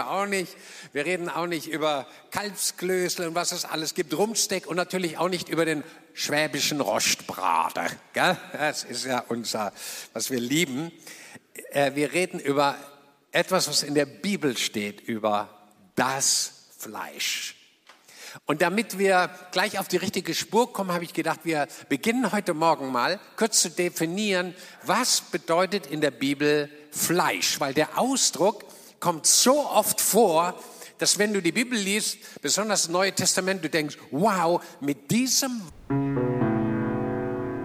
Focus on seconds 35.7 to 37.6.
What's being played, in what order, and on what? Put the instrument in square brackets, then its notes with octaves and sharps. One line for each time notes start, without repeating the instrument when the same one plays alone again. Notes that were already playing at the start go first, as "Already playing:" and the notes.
[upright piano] C#3
B2
A2